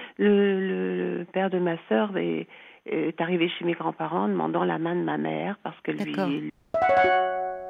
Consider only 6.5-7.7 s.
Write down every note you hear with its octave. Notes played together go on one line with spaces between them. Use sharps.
E5
F#5
C#5
F#5
F#4